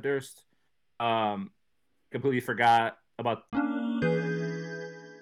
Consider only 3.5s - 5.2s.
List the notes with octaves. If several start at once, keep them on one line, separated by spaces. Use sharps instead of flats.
A#3 C#4 D4
E3 G#4 B4 G6